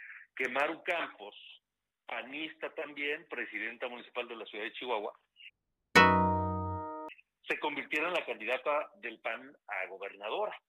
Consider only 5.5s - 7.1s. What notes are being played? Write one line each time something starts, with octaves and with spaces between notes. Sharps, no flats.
F#2 D#4 F#4 A#4 B4 E5